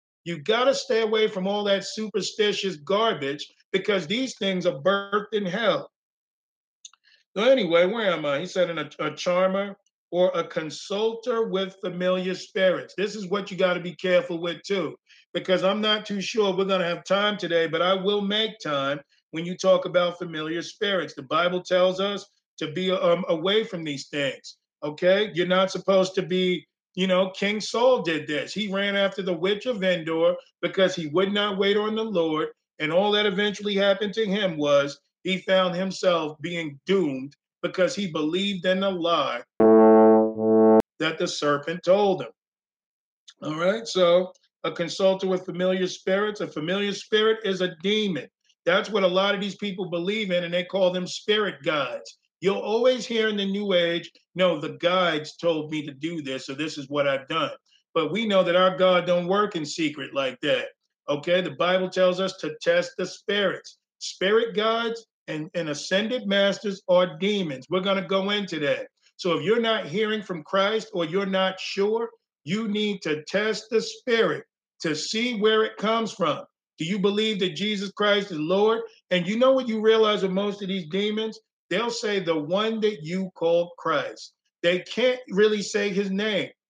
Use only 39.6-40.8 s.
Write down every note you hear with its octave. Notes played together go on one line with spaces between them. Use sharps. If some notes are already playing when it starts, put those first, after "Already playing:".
Already playing: A2
A2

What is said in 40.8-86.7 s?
that the serpent told him. All right, so a consultant with familiar spirits, a familiar spirit is a demon. That's what a lot of these people believe in, and they call them spirit guides. You'll always hear in the new age, no, the guides told me to do this, so this is what I've done. But we know that our God don't work in secret like that. Okay, the Bible tells us to test the spirits. Spirit guides and, and ascended masters are demons. We're going to go into that. So if you're not hearing from Christ or you're not sure, you need to test the spirit to see where it comes from. Do you believe that Jesus Christ is Lord? And you know what you realize with most of these demons? They'll say the one that you call Christ. They can't really say his name.